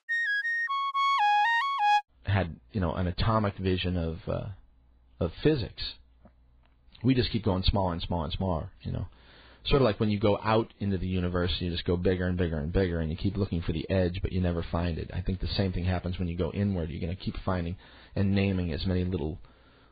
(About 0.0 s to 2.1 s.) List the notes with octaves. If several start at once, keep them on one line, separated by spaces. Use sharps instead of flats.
A#6
G#6
A#6
C#6
C#6
G#5
A#5
C#6
G#5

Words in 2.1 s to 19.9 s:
had you know an atomic vision of uh, of physics. We just keep going smaller and smaller and smaller. You know, sort of like when you go out into the universe, you just go bigger and bigger and bigger, and you keep looking for the edge, but you never find it. I think the same thing happens when you go inward. You're going to keep finding and naming as many little